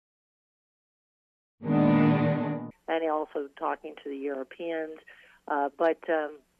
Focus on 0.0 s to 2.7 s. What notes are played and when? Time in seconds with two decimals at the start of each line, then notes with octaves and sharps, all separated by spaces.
1.64 A#2 D#3 G#3 B3 D4